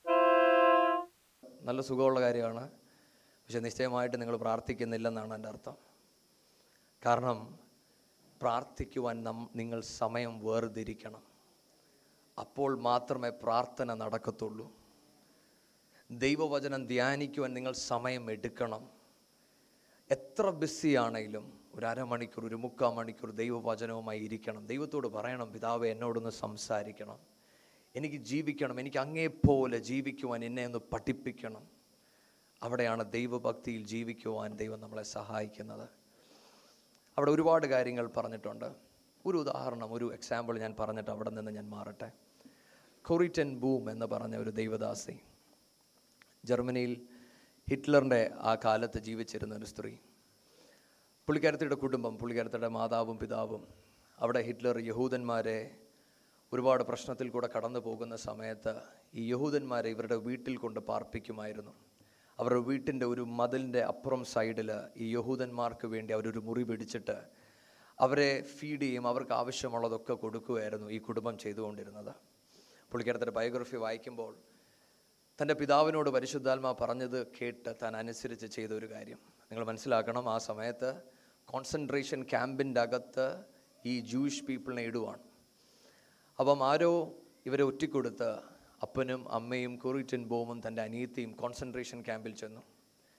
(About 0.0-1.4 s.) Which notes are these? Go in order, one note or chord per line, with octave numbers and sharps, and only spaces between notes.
E4 F4 C5